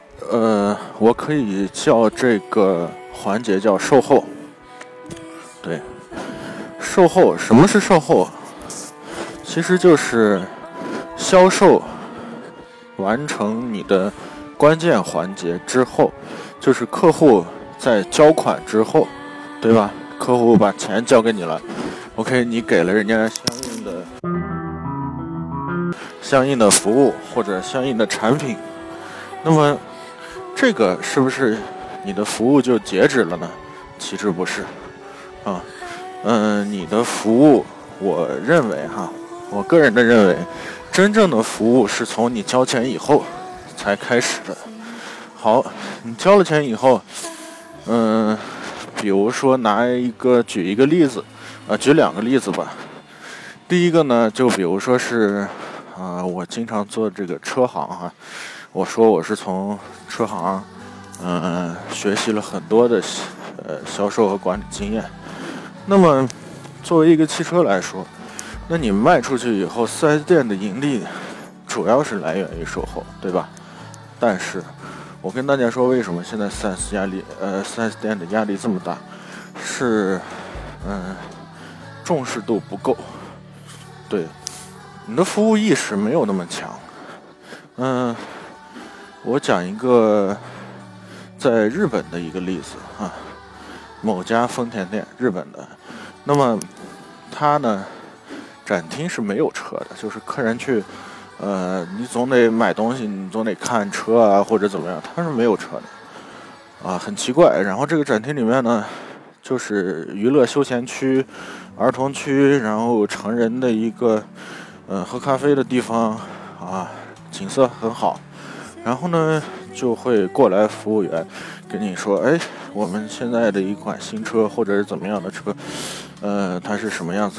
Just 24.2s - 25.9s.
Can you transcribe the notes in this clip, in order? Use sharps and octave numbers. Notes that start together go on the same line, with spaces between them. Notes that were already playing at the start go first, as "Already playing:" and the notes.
F3
E2 G3
E3
E2
C#3
E2
E3
E2
C#3
F3